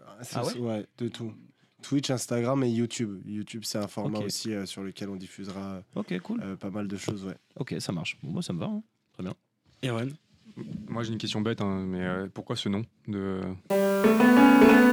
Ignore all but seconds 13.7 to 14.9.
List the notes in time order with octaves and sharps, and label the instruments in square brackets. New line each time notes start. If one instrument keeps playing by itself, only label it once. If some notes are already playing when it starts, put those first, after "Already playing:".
Already playing: [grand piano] G3
A3
B3
C#4
A3
B3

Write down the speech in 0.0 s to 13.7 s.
Ah, Ah ouais? ouais de tout. Twitch, Instagram et YouTube. YouTube, c'est un format aussi euh, sur lequel on diffusera cool. euh, pas mal de choses. Ouais. Ok, ça marche. Bon, moi, ça me va. hein. Très bien. Erwan Moi, j'ai une question bête, hein, mais euh, pourquoi ce nom de...